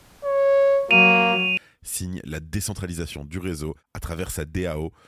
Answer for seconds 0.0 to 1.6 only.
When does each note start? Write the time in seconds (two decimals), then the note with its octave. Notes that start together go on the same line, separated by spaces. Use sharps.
0.25 C#5
0.91 F#3 A#3 D#7 F7